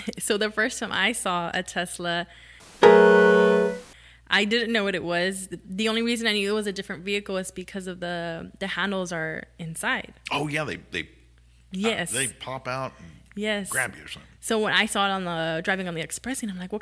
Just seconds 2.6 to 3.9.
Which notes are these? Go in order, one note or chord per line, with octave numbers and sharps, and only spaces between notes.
F#3 A3 G#4 A#4 B4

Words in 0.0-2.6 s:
So the first time I saw a Tesla,